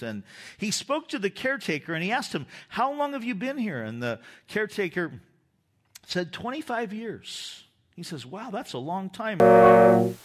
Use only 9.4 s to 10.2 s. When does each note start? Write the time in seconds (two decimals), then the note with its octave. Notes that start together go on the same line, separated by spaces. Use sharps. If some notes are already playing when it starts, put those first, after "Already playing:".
Already playing: A#2 F#3
9.61 F#4